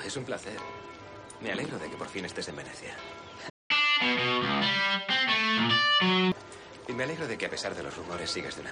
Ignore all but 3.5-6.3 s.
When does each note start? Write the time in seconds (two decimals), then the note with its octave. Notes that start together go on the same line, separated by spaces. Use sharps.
3.71 D4
4.02 B2
4.18 B2
4.42 C#2
4.62 G3
5.11 C4
5.29 A3
5.58 A#2
5.71 D5
6.02 F#3